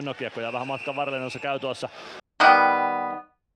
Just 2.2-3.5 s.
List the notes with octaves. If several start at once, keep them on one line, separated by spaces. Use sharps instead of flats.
D#3 G3 B3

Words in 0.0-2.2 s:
No kiekko jää vähän matkan varrelle, jossa käy tuossa